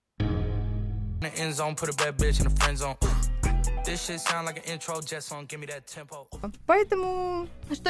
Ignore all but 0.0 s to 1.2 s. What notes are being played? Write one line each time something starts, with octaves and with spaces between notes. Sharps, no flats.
E1 G#2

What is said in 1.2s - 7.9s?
the end zone, put a bad bitch in the friend zone. Поэтому, что